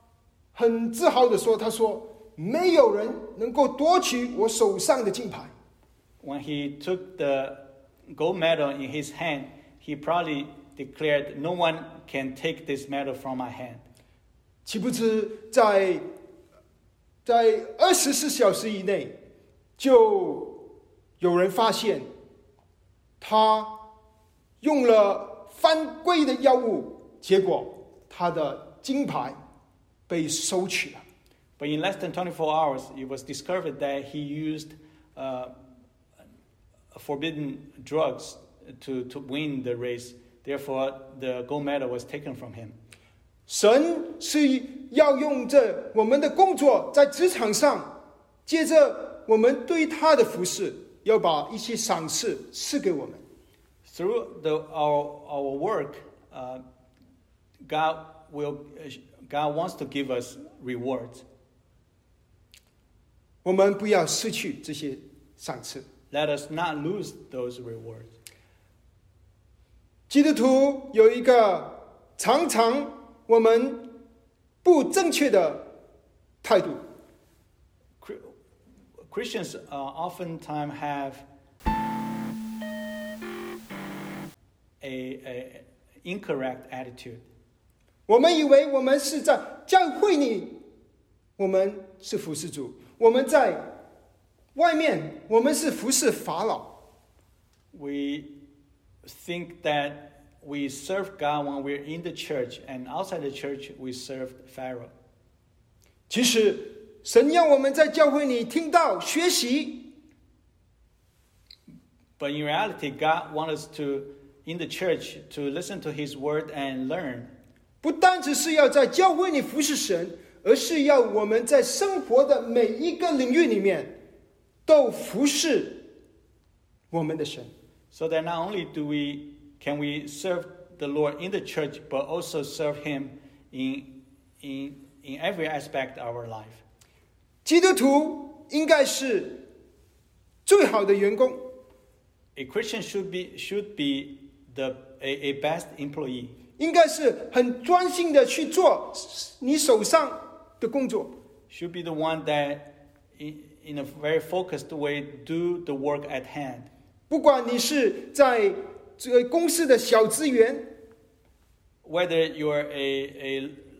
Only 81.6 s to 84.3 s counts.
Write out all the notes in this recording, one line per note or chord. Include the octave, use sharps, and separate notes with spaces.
C3 E3 A3 A5
D#5
F4 G4
D3 E3 G3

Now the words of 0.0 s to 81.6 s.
很自豪的说：“他说没有人能够夺取我手上的金牌。When he took the gold medal in his hand, he proudly declared, No one can take this medal from my hand. ” 岂不知在在二十四小时以内，就有人发现他用了犯规的药物，结果他的金牌被收取了。But in less than 24 hours, it was discovered that he used uh, forbidden drugs to, to win the race. Therefore, the gold medal was taken from him. 神是要用这我们的工作在职场上，接着我们对他的服侍，要把一些赏赐赐给我们。Through the, our, our work, uh, God, will, God wants to give us rewards. 我们不要失去这些赏赐。Let us not lose those rewards. 基督徒有一个常常我们不正确的态度，Chri- Christians uh, oftentimes have